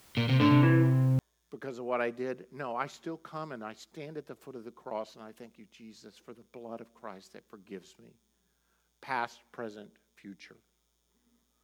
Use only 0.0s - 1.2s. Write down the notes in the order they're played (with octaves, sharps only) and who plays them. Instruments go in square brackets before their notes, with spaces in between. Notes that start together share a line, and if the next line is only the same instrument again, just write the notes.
[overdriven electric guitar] A#2
C3
[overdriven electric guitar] A2 [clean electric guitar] D3
[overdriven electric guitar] C3
[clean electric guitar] E3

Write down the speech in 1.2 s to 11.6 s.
because of what I did. No, I still come and I stand at the foot of the cross and I thank you, Jesus, for the blood of Christ that forgives me, past, present, future.